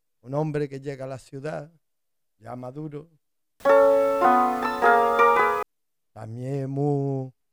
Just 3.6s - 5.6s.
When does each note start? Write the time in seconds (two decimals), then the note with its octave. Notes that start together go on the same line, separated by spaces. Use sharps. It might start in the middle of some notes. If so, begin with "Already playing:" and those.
3.65 C#4 A4
4.21 B3 F4
4.62 A5 E6
4.82 A#3 G#4 F5
5.19 A#4 A#5 D6
5.36 G#4 B4